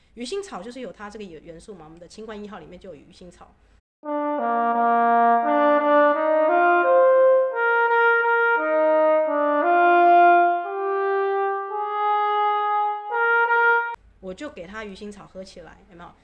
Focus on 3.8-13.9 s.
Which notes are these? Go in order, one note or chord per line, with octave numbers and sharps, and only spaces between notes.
D4
A#3
A#3
D4
D4
D#4
F4
C5
A#4
A#4
A#4
D#4
D4
F4
G4
G#4
A#4
A#4